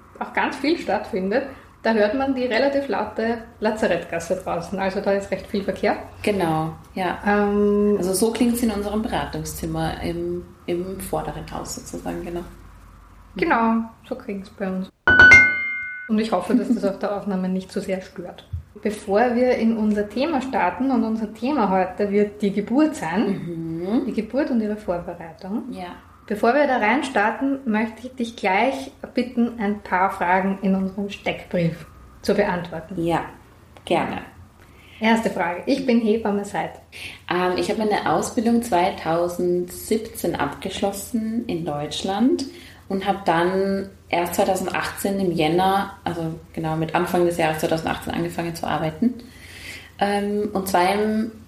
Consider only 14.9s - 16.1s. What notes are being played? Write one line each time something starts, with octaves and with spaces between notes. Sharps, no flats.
F#6
F#6
C7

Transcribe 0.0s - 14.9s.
auch ganz viel stattfindet, da hört man die relativ laute Lazarettgasse draußen. Also da ist recht viel Verkehr. Genau, ja. Ähm, also so klingt es in unserem Beratungszimmer im, im vorderen Haus sozusagen, genau. Genau, so kriegen es bei uns.